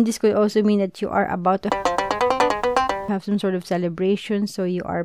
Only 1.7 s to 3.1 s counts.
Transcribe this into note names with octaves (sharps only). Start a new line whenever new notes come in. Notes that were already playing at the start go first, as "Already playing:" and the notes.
G3
F3
G3
G#3
B3
C4
B3 D4
G#3
B3
C4
G3